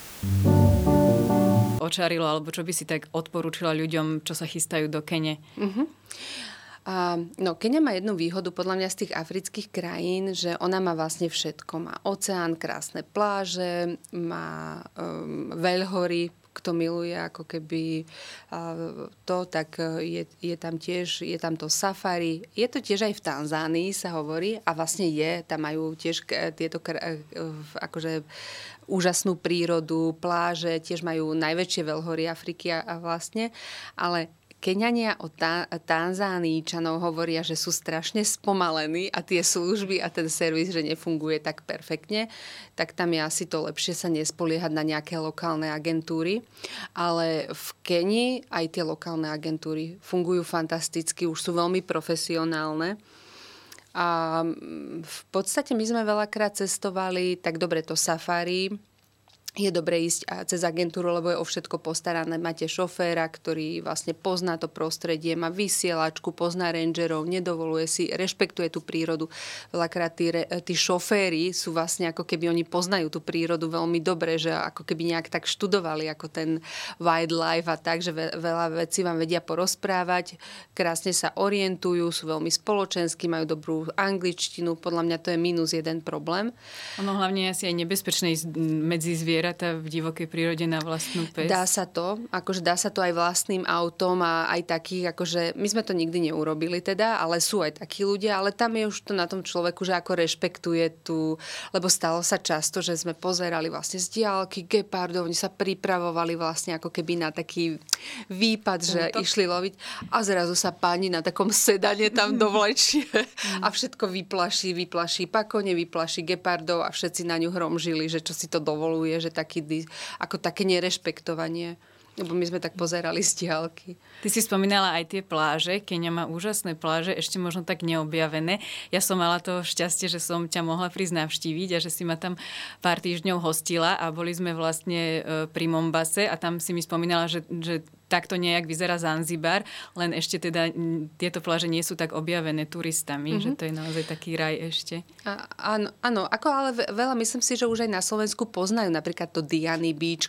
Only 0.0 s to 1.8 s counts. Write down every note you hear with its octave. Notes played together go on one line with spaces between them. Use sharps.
G2
D3 F#3 A#3 D4
D2
D3 G3 D4 F#4
A#2
G3 D4 F#4
A2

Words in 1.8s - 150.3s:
očarilo, alebo čo by si tak odporúčila ľuďom, čo sa chystajú do Kene? Mm-hmm. Uh, no, Kenia má jednu výhodu podľa mňa z tých afrických krajín, že ona má vlastne všetko. Má oceán, krásne pláže, má um, veľhory, kto miluje ako keby to, tak je, je tam tiež, je tam to safari. Je to tiež aj v Tanzánii sa hovorí a vlastne je, tam majú tiež tieto akože úžasnú prírodu, pláže, tiež majú najväčšie veľhory Afriky a vlastne, ale Keňania o tá, hovoria, že sú strašne spomalení a tie služby a ten servis, že nefunguje tak perfektne, tak tam je asi to lepšie sa nespoliehať na nejaké lokálne agentúry. Ale v Keni aj tie lokálne agentúry fungujú fantasticky, už sú veľmi profesionálne. A v podstate my sme veľakrát cestovali, tak dobre to safari, je dobre ísť cez agentúru, lebo je o všetko postarané. Máte šoféra, ktorý vlastne pozná to prostredie, má vysielačku, pozná rangerov, nedovoluje si, rešpektuje tú prírodu. Veľakrát tí, tí šoféry sú vlastne ako keby oni poznajú tú prírodu veľmi dobre, že ako keby nejak tak študovali ako ten wildlife a tak, že veľa vecí vám vedia porozprávať, krásne sa orientujú, sú veľmi spoločenskí, majú dobrú angličtinu. Podľa mňa to je minus jeden problém. Ono hlavne asi aj nebezpečné medzi zvier zvieratá v divokej prírode na vlastnú pes? Dá sa to, akože dá sa to aj vlastným autom a aj takých, akože my sme to nikdy neurobili teda, ale sú aj takí ľudia, ale tam je už to na tom človeku, že ako rešpektuje tú, lebo stalo sa často, že sme pozerali vlastne z diálky gepardov, oni sa pripravovali vlastne ako keby na taký výpad, že to... išli loviť a zrazu sa páni na takom sedane tam dovlečie a všetko vyplaší, vyplaší pakone, vyplaší gepardov a všetci na ňu hromžili, že čo si to dovoluje, že taký, ako také nerešpektovanie. Lebo my sme tak pozerali z diálky. Ty si spomínala aj tie pláže. Kenia má úžasné pláže, ešte možno tak neobjavené. Ja som mala to šťastie, že som ťa mohla prísť navštíviť a že si ma tam pár týždňov hostila a boli sme vlastne e, pri Mombase a tam si mi spomínala, že, že takto nejak vyzerá Zanzibar, len ešte teda tieto pláže nie sú tak objavené turistami, mm-hmm. že to je naozaj taký raj ešte. A, áno, áno, ako ale veľa, myslím si, že už aj na Slovensku poznajú napríklad to Diany Beach,